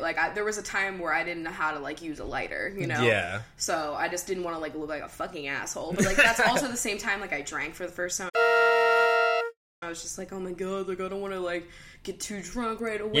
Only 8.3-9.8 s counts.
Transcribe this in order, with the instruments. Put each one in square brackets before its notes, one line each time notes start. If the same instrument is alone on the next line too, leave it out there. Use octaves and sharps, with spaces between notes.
[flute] A#4 [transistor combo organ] E5 F5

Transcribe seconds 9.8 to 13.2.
I was just like, oh my god, like I don't want to like get too drunk right away.